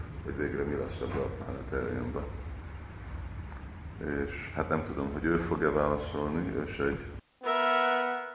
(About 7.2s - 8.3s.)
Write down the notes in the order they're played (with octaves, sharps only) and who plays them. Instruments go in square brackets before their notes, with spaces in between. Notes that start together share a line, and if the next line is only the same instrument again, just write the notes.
[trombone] B3 [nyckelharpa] A#4 E5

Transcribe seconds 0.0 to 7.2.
hogy végre mi lesz ebbe a planetariumban. És hát nem tudom, hogy ő fog-e válaszolni, és egy